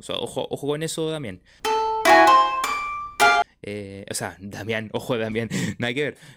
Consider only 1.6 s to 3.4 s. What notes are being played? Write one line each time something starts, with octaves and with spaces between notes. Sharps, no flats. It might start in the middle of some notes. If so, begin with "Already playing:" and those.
A4
E4 F#4 G#5
C5
D6
G4 G#4 F5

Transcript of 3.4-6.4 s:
Eh, o sea, Damián, ojo, Damián, nada que ver.